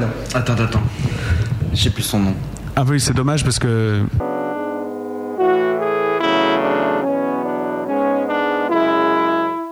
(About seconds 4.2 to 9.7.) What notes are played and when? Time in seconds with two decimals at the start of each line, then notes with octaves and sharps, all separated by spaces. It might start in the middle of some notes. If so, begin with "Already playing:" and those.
Already playing: C#3 F#3 B3 D4
4.55 G#2 G#3 B3
5.38 A2 E3 A3 F#4
5.80 G#4
6.21 E2 C#3 F#3 A3 E4
6.63 D4
7.03 E2 B2 F#3 B3 C#4
7.45 D4
7.87 G#2 G#3 B3 C#4
8.29 D4
8.70 F#2 C#3 G#3 E4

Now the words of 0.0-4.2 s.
Attends, attends. J'ai plus son nom. Ah oui, c'est dommage parce que